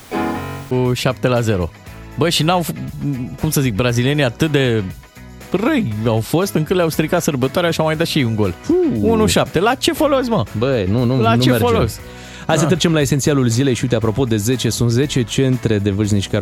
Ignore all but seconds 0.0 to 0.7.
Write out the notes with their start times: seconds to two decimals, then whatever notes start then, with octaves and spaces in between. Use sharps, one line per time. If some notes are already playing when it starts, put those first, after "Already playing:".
0.11 F#2 E3 G#3 B3
0.34 F#1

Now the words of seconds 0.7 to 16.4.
7 la 0. Bă, și n-au, f- cum să zic, brazilienii atât de răi au fost încât le-au stricat sărbătoarea și au mai dat și ei un gol. 1-7. La ce folos, mă? Bă, nu, nu, La nu ce merge. folos? Hai să Da. trecem la esențialul zilei și uite, apropo de 10, sunt 10 centre de vârstnici care